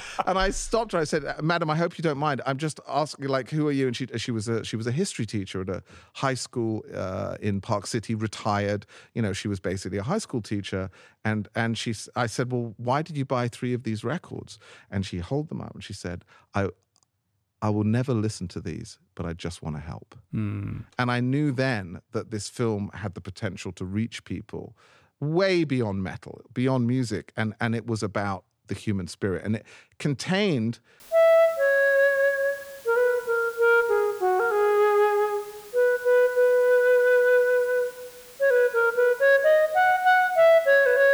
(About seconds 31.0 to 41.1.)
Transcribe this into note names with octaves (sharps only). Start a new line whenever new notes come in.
E5
C#5
A#4
B4
A#4
A#4
G#4
F#4
A#4
G#4
B4
B4
B4
C#5
B4
A#4
B4
C#5
D#5
F#5
F#5
E5
C#5
B4
C#5